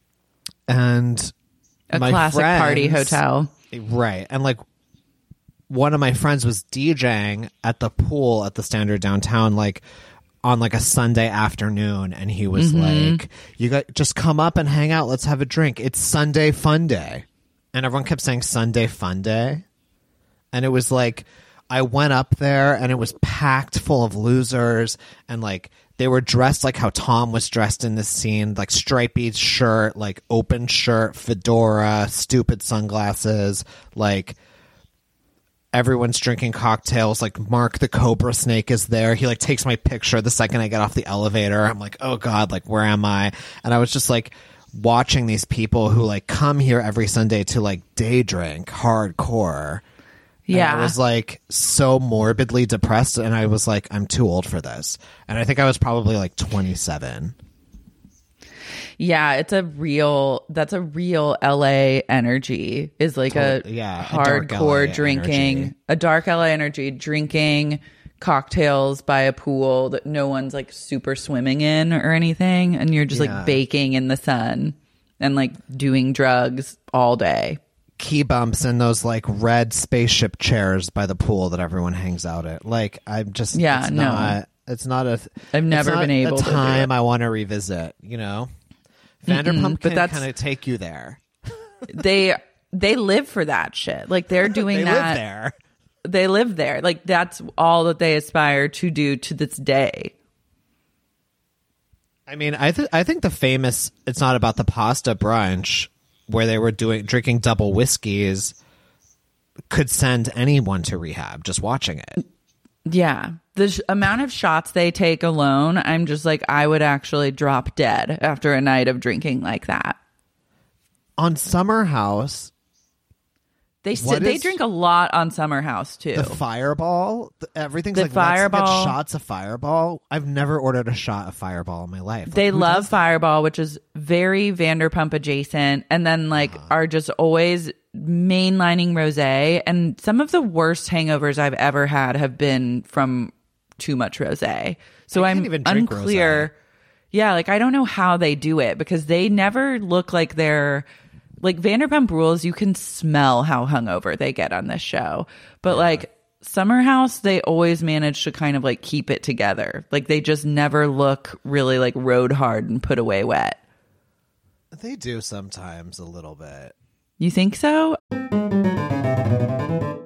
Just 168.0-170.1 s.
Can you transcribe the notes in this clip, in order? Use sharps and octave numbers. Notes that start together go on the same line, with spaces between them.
C4
G#3
G3
F#3
D3
C#3
C3
C3
A#2
B2
B2
C3
D3
E3
D3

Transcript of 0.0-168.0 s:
and A classic party hotel. Right. And like one of my friends was DJing at the pool at the Standard downtown like on like a Sunday afternoon and he was mm-hmm. like, "You got just come up and hang out. Let's have a drink. It's Sunday fun day." And everyone kept saying Sunday fun day. And it was like I went up there and it was packed full of losers and like they were dressed like how Tom was dressed in this scene, like stripy shirt, like open shirt, fedora, stupid sunglasses, like everyone's drinking cocktails like mark the Cobrasnake is there. He like takes my picture the second i get off the elevator. I'm like oh god like where am i? And i was just like watching these people who like come here every sunday to like day drink hardcore and Yeah. I was like so morbidly depressed and I was like, I'm too old for this. And I think I was probably like 27. Yeah, it's a real that's a real LA energy. Is like a yeah, hardcore LA drinking, energy. a dark LA energy, drinking cocktails by a pool that no one's like super swimming in or anything and you're just Yeah. like baking in the sun and like doing drugs all day. Key bumps and those like red spaceship chairs by the pool that everyone hangs out at. Like I'm just Yeah, it's no. not it's not a I've never been able a to time. I want to revisit, you know. Vanderpump but can that's- kind of take you there. They they live for that shit. Like they're doing they that live there. they live there. Like that's all that they aspire to do to this day. I mean, I th- I think the famous it's not about the pasta brunch where they were doing drinking double whiskeys could send anyone to rehab just watching it. Yeah. The sh- amount of shots they take alone, I'm just like, I would actually drop dead after a night of drinking like that. On Summer House, They sit, they drink a lot on Summer House too. the fireball, th- everything's The like let's get Fireball. shots of fireball. I've never ordered a shot of fireball in my life. Like, they love? Fireball, which is very Vanderpump adjacent, and then like Uh-huh. are just always mainlining rosé. And some of the worst hangovers I've ever had have been from too much rosé. So I can't I'm even drink unclear. Yeah, like I don't know how they do it because they never look like they're like Vanderpump Rules. You can smell how hungover they get on this show, but like Summer House, they always manage to kind of like keep it together. Like they just never look really like road hard and put away wet. They do sometimes a little bit. You think so?